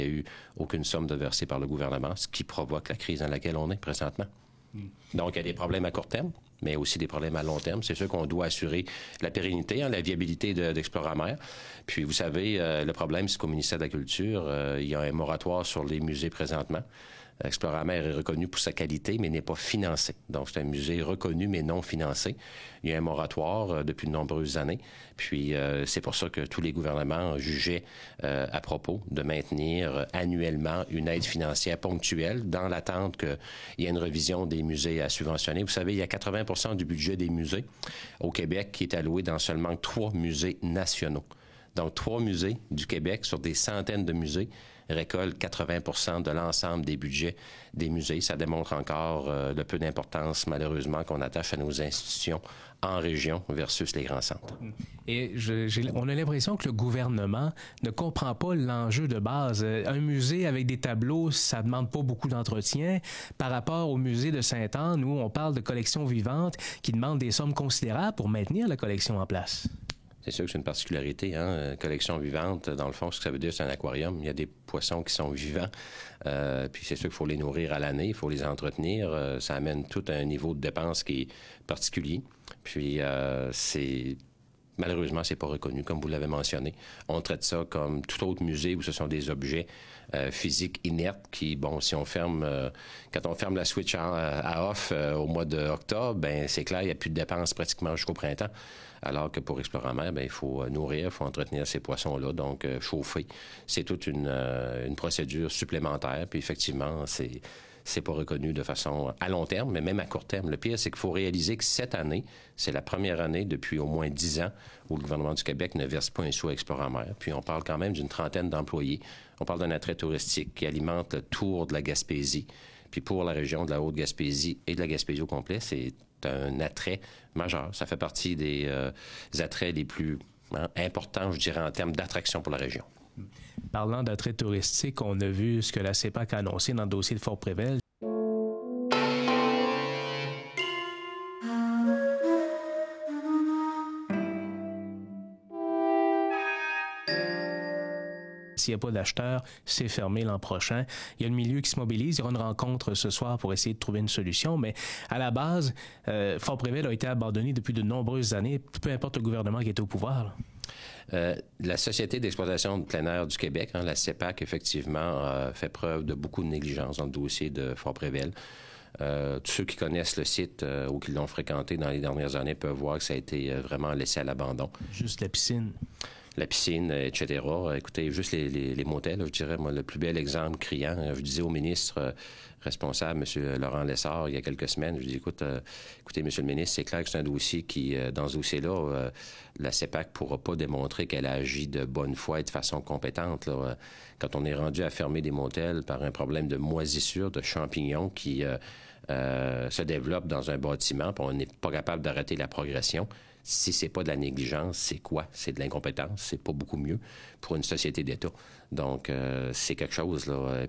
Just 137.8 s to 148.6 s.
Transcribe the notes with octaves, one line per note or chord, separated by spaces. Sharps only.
A3 F4 C#5
B3
C#3 A4
C4 E4 A4 D5
C5
F4 F#4 C7 F7 F#7
A#3
C#5
E4
D#5
D4
D#4
D#4
G2 E4
E4 G4
D#4 G5 G#5
F3 G3 D4 G#6 A#6